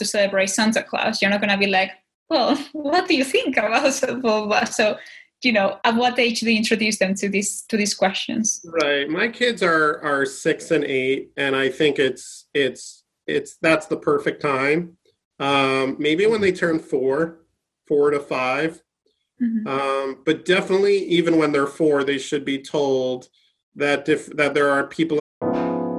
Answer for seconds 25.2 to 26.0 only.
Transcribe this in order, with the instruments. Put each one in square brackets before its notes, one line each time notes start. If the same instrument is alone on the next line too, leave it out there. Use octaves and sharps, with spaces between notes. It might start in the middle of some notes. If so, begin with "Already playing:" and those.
[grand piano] G#2 F3 G#3 C#4 E4 [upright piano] B3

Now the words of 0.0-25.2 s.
to celebrate santa claus you're not going to be like well what do you think about so you know at what age do you introduce them to these to these questions right my kids are are six and eight and i think it's it's it's that's the perfect time um maybe when they turn four four to 5 mm-hmm. um but definitely even when they're four they should be told that if that there are people